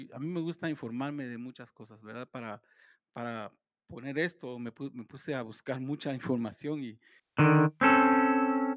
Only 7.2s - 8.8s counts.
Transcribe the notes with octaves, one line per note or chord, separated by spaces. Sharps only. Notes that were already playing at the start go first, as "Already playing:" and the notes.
D3 D#3
C4 C#4 A4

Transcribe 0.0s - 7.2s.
a mí me gusta informarme de muchas cosas, ¿verdad? Para, para poner esto, me, me puse a buscar mucha información y